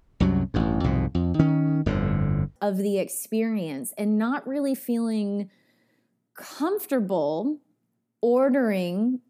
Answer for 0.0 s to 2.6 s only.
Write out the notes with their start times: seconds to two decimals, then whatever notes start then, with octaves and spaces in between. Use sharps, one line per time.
0.20 C2 F#2 C3 F#3
0.54 A1 G2
0.84 C2 F2 G#2 B2
1.15 F2
1.39 D#3 C#4
1.86 G1 F2 A2 D3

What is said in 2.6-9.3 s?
of the experience, and not really feeling comfortable ordering,